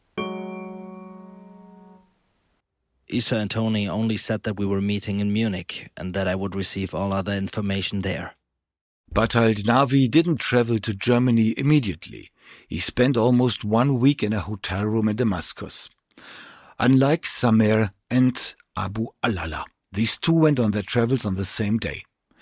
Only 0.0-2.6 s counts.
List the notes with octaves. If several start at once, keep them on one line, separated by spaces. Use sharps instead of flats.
F#3 G#3 C#6 D7 G7